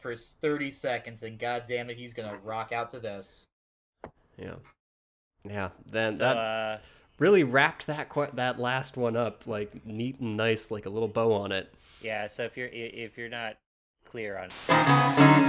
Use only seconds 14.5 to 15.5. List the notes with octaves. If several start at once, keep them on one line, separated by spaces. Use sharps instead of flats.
A#2 D#3 F3 G#3 C5
C#3 B3
D3 F#3 C#4 D#4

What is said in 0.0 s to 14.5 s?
for thirty seconds, and goddamn it, he's gonna rock out to this. Yeah. Yeah, then So that uh, really wrapped that qu- that last one up like neat and nice, like a little bow on it. Yeah, so if you're if you're not clear on